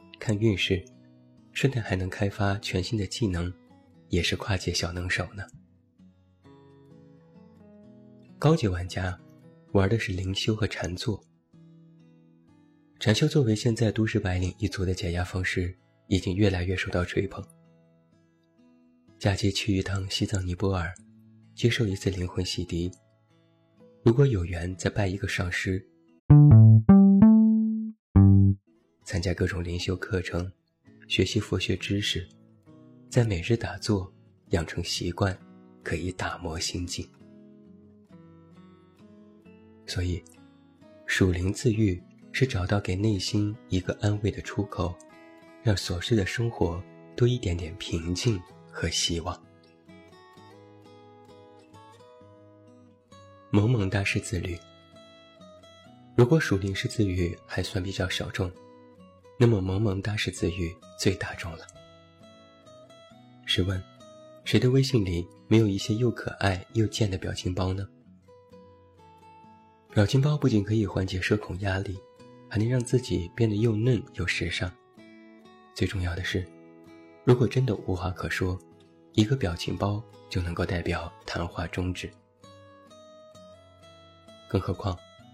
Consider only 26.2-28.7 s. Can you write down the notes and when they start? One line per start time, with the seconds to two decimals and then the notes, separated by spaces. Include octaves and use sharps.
26.30 D3
26.51 A2
26.89 G3
27.22 A3
28.16 G2